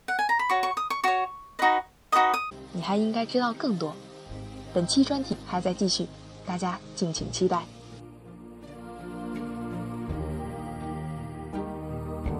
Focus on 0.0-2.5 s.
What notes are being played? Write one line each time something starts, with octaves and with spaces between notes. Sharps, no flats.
F#5
G#5
A#5
B5
F#4 C#5 C#6
C#6
D#6
C#6
F#4 C#5 C#6
D#4 F#4 B4 D#5
D#4 F#4 B4 D#5 D#6
D#6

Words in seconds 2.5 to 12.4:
你还应该知道更多。本期专题还在继续，大家敬请期待。